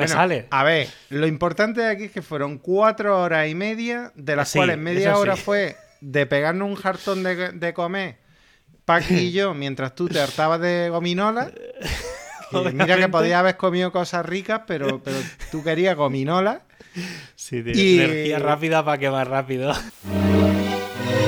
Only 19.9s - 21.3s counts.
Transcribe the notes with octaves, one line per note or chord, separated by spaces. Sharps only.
F#2 G3 A3 D#4
G4 B4 F#5
G#2 B2 D#4 B4 C5 A#6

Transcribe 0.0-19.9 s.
Bueno, sale. A ver, lo importante de aquí es que fueron cuatro horas y media, de las Sí, cuales media hora sí. fue de pegarnos un jartón de, de comer, Paqui y yo, mientras tú te hartabas de gominola. Que mira que podías haber comido cosas ricas, pero, pero tú querías gominola. Sí, tío, y- Energía rápida para quemar rápido.